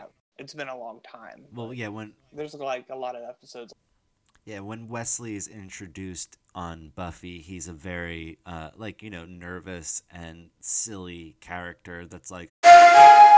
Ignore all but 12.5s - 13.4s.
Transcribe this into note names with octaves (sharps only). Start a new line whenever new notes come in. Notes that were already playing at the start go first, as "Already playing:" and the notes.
F5
G#5